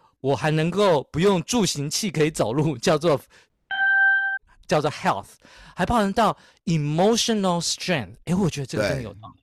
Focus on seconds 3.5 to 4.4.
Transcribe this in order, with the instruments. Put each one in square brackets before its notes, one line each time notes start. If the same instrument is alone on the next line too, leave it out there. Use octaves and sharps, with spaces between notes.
[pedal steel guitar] G5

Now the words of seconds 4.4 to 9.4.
叫做 health，还包含到 emotional strength。哎，我觉得这个更有道理。